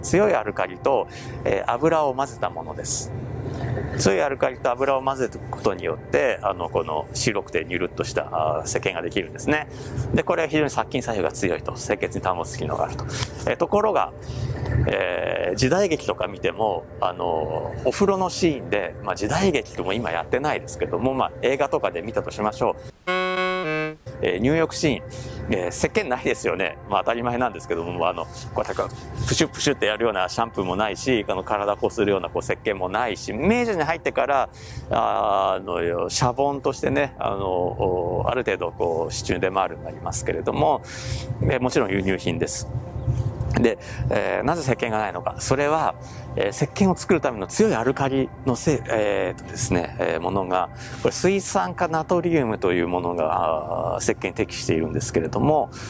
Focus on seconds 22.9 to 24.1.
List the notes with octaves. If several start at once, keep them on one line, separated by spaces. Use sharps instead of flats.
F#3
F#3
D#3